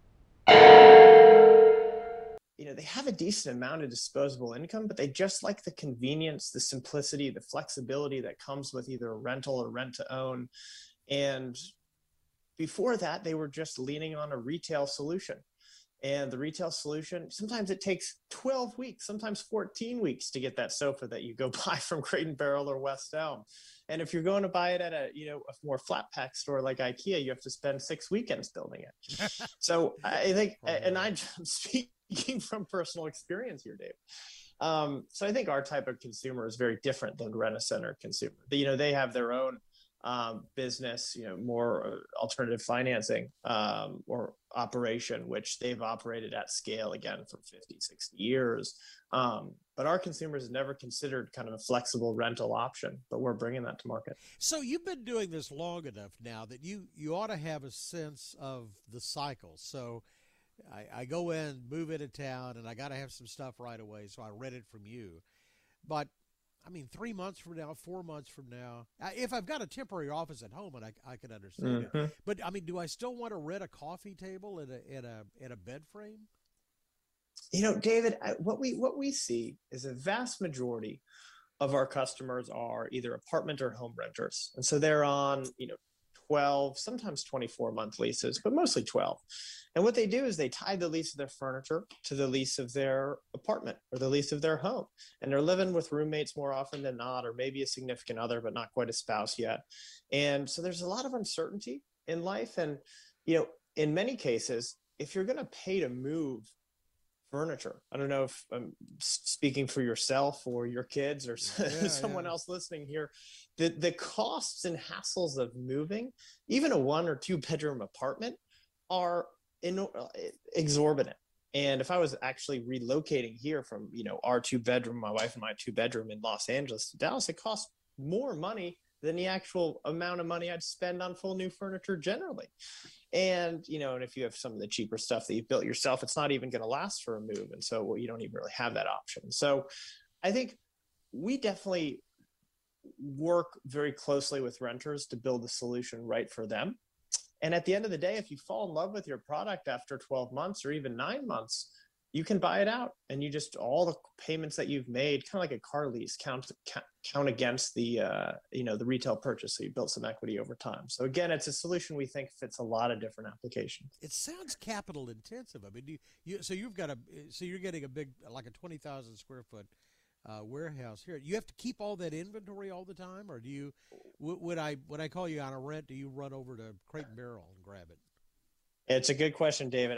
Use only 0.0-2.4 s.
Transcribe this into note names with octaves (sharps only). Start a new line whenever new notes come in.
A4 A#4 D#5 F5 F#5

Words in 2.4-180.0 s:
you know, they have a decent amount of disposable income, but they just like the convenience, the simplicity, the flexibility that comes with either a rental or rent to own. And before that, they were just leaning on a retail solution. And the retail solution, sometimes it takes 12 weeks, sometimes 14 weeks to get that sofa that you go buy from Crate and Barrel or West Elm. And if you're going to buy it at a, you know, a more flat pack store like IKEA, you have to spend six weekends building it. so I think, and I'm speaking from personal experience here, Dave. Um, so I think our type of consumer is very different than Rent-A-Center consumer. You know, they have their own um, business, you know, more uh, alternative financing um, or operation, which they've operated at scale again for 50, 60 years. Um, but our consumers never considered kind of a flexible rental option, but we're bringing that to market. So you've been doing this long enough now that you, you ought to have a sense of the cycle. So I, I go in, move into town, and I got to have some stuff right away. So I rent it from you. But I mean, three months from now, four months from now, if I've got a temporary office at home, and I, I can understand mm-hmm. it. But I mean, do I still want to rent a coffee table and a and a and a bed frame? You know, David, what we what we see is a vast majority of our customers are either apartment or home renters, and so they're on you know 12, sometimes 24 month leases, but mostly 12. And what they do is they tie the lease of their furniture to the lease of their apartment or the lease of their home. And they're living with roommates more often than not, or maybe a significant other, but not quite a spouse yet. And so there's a lot of uncertainty in life. And, you know, in many cases, if you're going to pay to move furniture. I don't know if um, I'm speaking for yourself or your kids or yeah, someone yeah. else listening here. The the costs and hassles of moving, even a one or two bedroom apartment, are in, uh, exorbitant. And if I was actually relocating here from you know our two bedroom, my wife and my two bedroom in Los Angeles to Dallas, it costs more money than the actual amount of money I'd spend on full new furniture generally. And, you know, and if you have some of the cheaper stuff that you've built yourself, it's not even going to last for a move. And so well, you don't even really have that option. So I think we definitely work very closely with renters to build the solution right for them. And at the end of the day, if you fall in love with your product after 12 months or even nine months, you can buy it out and you just all the payments that you've made kind of like a car lease count count against the uh, you know the retail purchase so you built some equity over time. So again it's a solution we think fits a lot of different applications. It sounds capital intensive. I mean you, you so you've got a so you're getting a big like a 20000 square foot uh, warehouse here. You have to keep all that inventory all the time or do you would i when i call you on a rent? Do you run over to crate and barrel and grab it it's a good question, David.